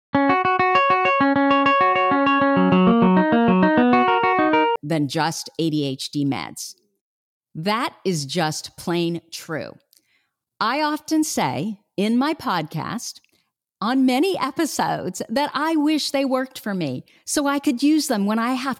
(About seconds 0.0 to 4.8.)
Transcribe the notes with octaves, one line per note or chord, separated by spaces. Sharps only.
C#4
F#4
F#4
F#4
C#5
F#4
C#5
C#4
C#4
C#5
C#5
F#4
C#5
C#4
C#5
C#4
F#3
F#3
A#3
F#3
D#4
A#3
F#3
D#4
B3
F#4
A#4
F#4
D#4
A#4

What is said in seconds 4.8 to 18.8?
than just ADHD meds. That is just plain true. I often say in my podcast on many episodes that I wish they worked for me so I could use them when I have